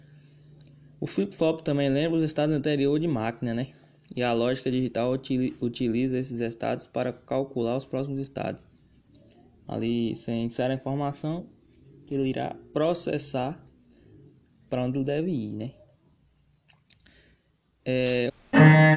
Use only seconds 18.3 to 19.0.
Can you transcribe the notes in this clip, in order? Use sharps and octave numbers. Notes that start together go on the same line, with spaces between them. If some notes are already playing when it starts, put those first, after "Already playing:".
D#3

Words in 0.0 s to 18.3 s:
O flip-flop também lembra os estados anteriores de máquina, né? E a lógica digital utiliza esses estados para calcular os próximos estados ali sem inserir a informação que ele irá processar para onde ele deve ir, né? É,